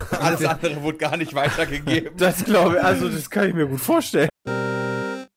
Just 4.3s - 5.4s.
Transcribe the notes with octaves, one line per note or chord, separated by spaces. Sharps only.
B2 G3 C4 A#4